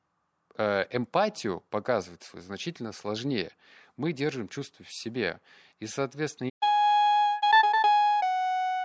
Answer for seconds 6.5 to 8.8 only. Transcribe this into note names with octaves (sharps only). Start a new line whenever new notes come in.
G#5
G#5
A5
G#5
A5
G#5
F#5